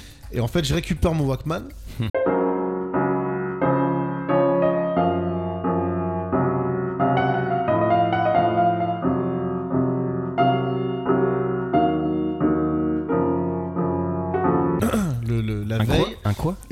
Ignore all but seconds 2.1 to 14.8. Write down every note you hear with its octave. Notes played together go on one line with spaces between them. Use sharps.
C5
C#2 C#3 F#3 A#4
C#2 C#3 F#3
C#2 C#3 F3 C5
C#2 C#3 F3 C#5
D#5
F#2 F3 F5
F#2 F3
C#2 C3 F#3
C#2 C3 F#3 F5
F#5
F#5
F5
A2 F3 D#5
D#5
F5
F#5
D#5
A2 F3 F5
F5
F5
F2 C3 F#3
F2 C3 F#3
C2 C3 F#3 F5
C2 C3 F#3
D#2 D#3 F#3 F5
D#2 D#3 F#3
F#2 C#3 F3 A#4
F#2 C#3 F3
F#4
D#2 C#3 F3 A4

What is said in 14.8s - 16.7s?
le, le- la Un quoi veille Un quoi